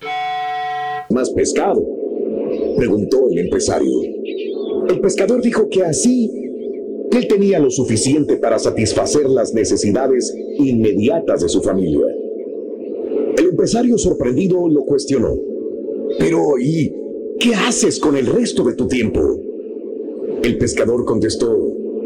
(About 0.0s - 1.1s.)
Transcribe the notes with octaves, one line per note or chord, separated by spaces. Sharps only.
A4 F#5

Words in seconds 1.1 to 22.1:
más pescado? Preguntó el empresario. El pescador dijo que así él tenía lo suficiente para satisfacer las necesidades inmediatas de su familia. El empresario sorprendido lo cuestionó. Pero, ¿y qué haces con el resto de tu tiempo? El pescador contestó,